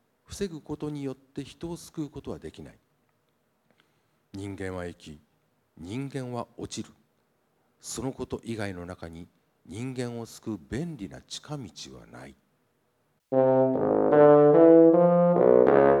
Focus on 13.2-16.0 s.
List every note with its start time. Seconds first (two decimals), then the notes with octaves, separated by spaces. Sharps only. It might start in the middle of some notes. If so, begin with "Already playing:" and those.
13.32 C3
13.75 G#1
14.12 D3
14.54 E3
14.93 F3
15.36 B1
15.66 C#2